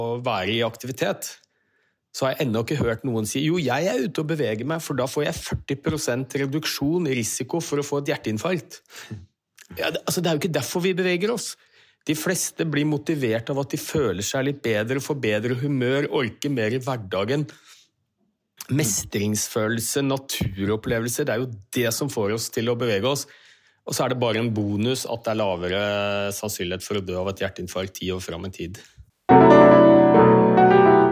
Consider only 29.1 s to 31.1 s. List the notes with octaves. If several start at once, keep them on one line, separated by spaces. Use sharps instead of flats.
C3 F#3 A3 F#4
E4
D4
E4
E4
B2 F#3 A3
F#4
G4
E4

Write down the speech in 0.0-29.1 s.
være i aktivitet, så har jeg ennå ikke hørt noen si jo, jeg er ute og beveger meg, for da får jeg 40 reduksjon i risiko for å få et hjerteinfarkt. Ja, det, altså, det er jo ikke derfor vi beveger oss. De fleste blir motivert av at de føler seg litt bedre, får bedre humør, orker mer i hverdagen. Mestringsfølelse, naturopplevelse, det er jo det som får oss til å bevege oss. Og så er det bare en bonus at det er lavere sannsynlighet for å dø av et hjerteinfarkt ti år fram i tid.